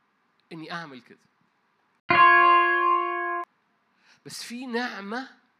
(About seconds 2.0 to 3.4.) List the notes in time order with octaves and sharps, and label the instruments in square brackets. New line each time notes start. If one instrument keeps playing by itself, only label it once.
[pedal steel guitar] F4 C#5 [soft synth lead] C6